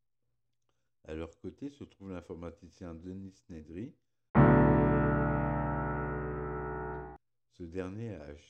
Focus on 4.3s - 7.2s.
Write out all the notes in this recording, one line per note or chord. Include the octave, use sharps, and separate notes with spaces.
B1 A2 D3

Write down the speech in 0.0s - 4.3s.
À leur côté se trouve l'informaticien Denis Nedry.